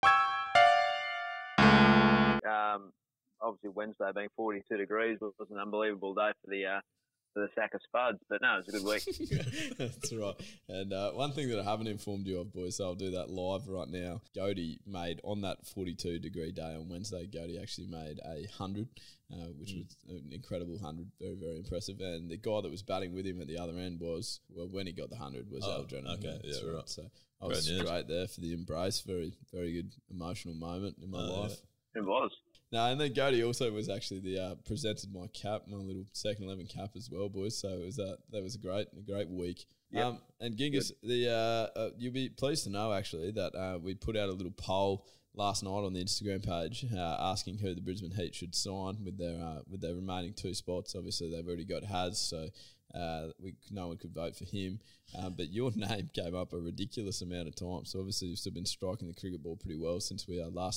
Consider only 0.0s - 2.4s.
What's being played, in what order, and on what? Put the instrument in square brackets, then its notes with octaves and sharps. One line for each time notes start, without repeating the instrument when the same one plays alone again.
[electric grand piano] G5 C#6 E6 G#6
D5 F5 F#5
C#2 A3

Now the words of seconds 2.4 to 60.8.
Um, obviously, Wednesday being 42 degrees was, was an unbelievable day for the uh, the sack of spuds. But no, it was a good week. That's right. And uh, one thing that I haven't informed you of, boys, so I'll do that live right now. Goaty made on that 42 degree day on Wednesday. Goaty actually made a hundred, uh, which was an incredible hundred. Very, very impressive. And the guy that was batting with him at the other end was well, when he got the hundred was Oh, Aldrin. okay, That's yeah, right. So I was Great news. straight there for the embrace. Very, very good emotional moment in my Oh, life. yeah. It was. No, and then Goaty also was actually the uh, presented my cap, my little second eleven cap as well, boys. So it was uh, that was a great, a great week. Yep. Um, and Genghis, the uh, uh, you'll be pleased to know actually that uh, we put out a little poll last night on the Instagram page uh, asking who the Brisbane Heat should sign with their uh, with their remaining two spots. Obviously, they've already got Has, so uh, we no one could vote for him. Um, but your name came up a ridiculous amount of times. So obviously, you've still been striking the cricket ball pretty well since we uh, last